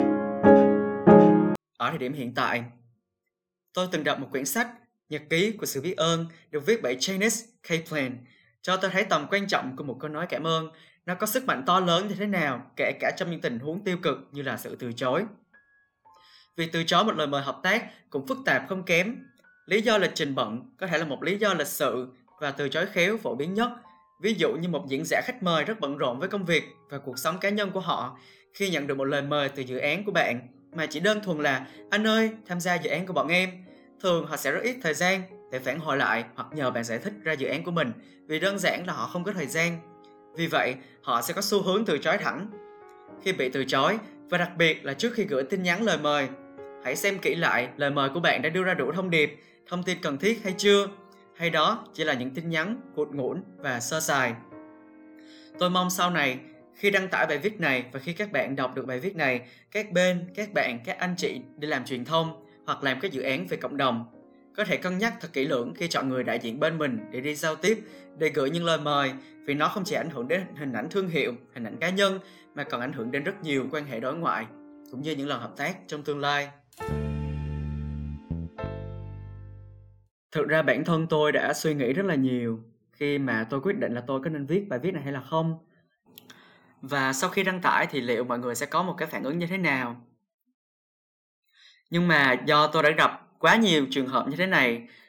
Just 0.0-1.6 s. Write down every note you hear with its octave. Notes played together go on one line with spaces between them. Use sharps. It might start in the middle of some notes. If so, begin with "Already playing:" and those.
Already playing: G#3 C#4 F4 C#5
G#3 C#4 G#4 C#5
F3 G#3 D#4 G#4 C#5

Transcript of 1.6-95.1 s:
ở thời điểm hiện tại. Tôi từng đọc một quyển sách Nhật ký của sự biết ơn được viết bởi Janice Kaplan cho tôi thấy tầm quan trọng của một câu nói cảm ơn nó có sức mạnh to lớn như thế nào, kể cả trong những tình huống tiêu cực như là sự từ chối. Việc từ chối một lời mời hợp tác cũng phức tạp không kém. Lý do lịch trình bận có thể là một lý do lịch sự và từ chối khéo phổ biến nhất Ví dụ như một diễn giả khách mời rất bận rộn với công việc và cuộc sống cá nhân của họ khi nhận được một lời mời từ dự án của bạn mà chỉ đơn thuần là, anh ơi, tham gia dự án của bọn em. Thường họ sẽ rất ít thời gian để phản hồi lại hoặc nhờ bạn giải thích ra dự án của mình, vì đơn giản là họ không có thời gian. Vì vậy, họ sẽ có xu hướng từ chối thẳng. Khi bị từ chối, và đặc biệt là trước khi gửi tin nhắn lời mời, hãy xem kỹ lại lời mời của bạn đã đưa ra đủ thông điệp, thông tin cần thiết hay chưa. Hay đó chỉ là những tin nhắn, cụt ngủn và sơ sài. Tôi mong sau này khi đăng tải bài viết này và khi các bạn đọc được bài viết này, các bên, các bạn, các anh chị đi làm truyền thông hoặc làm các dự án về cộng đồng, có thể cân nhắc thật kỹ lưỡng khi chọn người đại diện bên mình để đi giao tiếp, để gửi những lời mời, vì nó không chỉ ảnh hưởng đến hình ảnh thương hiệu, hình ảnh cá nhân, mà còn ảnh hưởng đến rất nhiều quan hệ đối ngoại, cũng như những lần hợp tác trong tương lai. Thực ra bản thân tôi đã suy nghĩ rất là nhiều khi mà tôi quyết định là tôi có nên viết bài viết này hay là không và sau khi đăng tải thì liệu mọi người sẽ có một cái phản ứng như thế nào? Nhưng mà do tôi đã gặp quá nhiều trường hợp như thế này